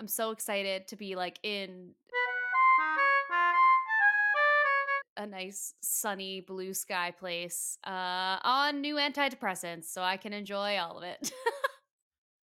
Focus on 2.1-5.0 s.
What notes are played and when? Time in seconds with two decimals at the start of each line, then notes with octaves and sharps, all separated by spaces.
2.14 B4
2.27 F#5
2.54 C6
2.79 D#4
2.97 C#5
3.31 F4
3.53 C6
3.87 A5
4.00 G#5
4.35 D5
4.65 C#5
4.87 C#5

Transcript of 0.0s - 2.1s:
I'm so excited to be like in